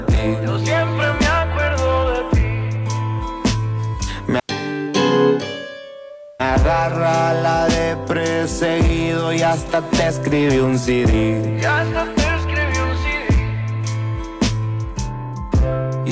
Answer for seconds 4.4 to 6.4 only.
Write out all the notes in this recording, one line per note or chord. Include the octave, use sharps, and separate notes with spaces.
D3 G4
C#3 F3 B3 F#4 G#4 C5
C#5 D5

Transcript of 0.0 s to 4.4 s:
ti. Yo siempre Me